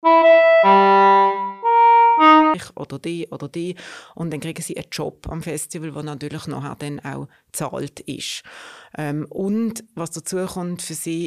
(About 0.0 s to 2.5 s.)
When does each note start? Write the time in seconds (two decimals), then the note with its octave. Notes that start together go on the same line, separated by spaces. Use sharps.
0.05 E4
0.23 E5
0.64 G3
1.64 A#4
2.19 D#4